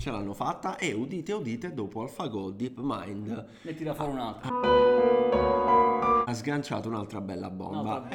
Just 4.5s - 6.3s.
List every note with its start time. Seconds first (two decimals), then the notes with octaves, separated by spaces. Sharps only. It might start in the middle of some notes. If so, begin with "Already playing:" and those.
Already playing: B3
4.63 D2 B4
4.98 A#3
5.32 D2 C#5
5.68 A#3 B5
6.02 A#3 D6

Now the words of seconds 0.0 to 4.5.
Ce l'hanno fatta e udite udite dopo AlphaGo DeepMind Ne tira fuori un altro.